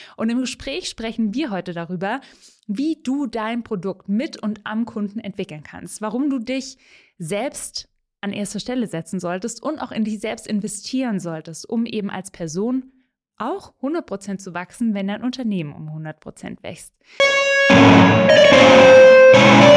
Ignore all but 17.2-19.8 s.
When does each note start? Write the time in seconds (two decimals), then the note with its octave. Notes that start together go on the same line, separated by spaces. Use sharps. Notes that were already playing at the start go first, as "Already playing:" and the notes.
Already playing: C#5
17.70 A2 F#3 A#3 C#4
18.30 D#5
18.37 D5
18.45 C#5
18.52 A2 F#3 A#3 C#4 C5
19.34 B2 G#3 C#4 E4 C#5
19.61 D5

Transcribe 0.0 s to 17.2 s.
Und im Gespräch sprechen wir heute darüber, wie du dein Produkt mit und am Kunden entwickeln kannst, warum du dich selbst an erster Stelle setzen solltest und auch in dich selbst investieren solltest, um eben als Person auch 100% zu wachsen, wenn dein Unternehmen um 100% wächst.